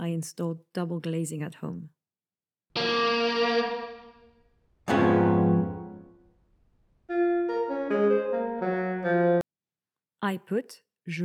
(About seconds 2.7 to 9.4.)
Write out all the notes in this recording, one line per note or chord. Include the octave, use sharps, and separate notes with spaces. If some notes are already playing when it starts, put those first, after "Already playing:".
A#3
F2 G#2 F3 B3 C#4
F4
A#4
C#4
G#3
C5
A#3
F#3
F3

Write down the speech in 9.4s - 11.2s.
I put, je